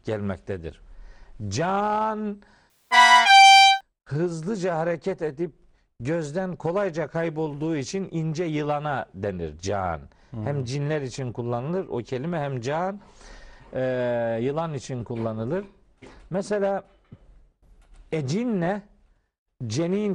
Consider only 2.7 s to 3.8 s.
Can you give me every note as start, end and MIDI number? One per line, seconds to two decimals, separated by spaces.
2.92 3.20 58
2.92 3.20 78
2.92 3.20 83
3.26 3.70 79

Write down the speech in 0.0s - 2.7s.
gelmektedir. Can